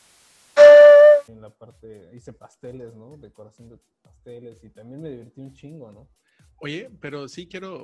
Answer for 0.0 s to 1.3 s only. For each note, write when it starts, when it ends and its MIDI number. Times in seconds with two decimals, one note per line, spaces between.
0.58 1.13 74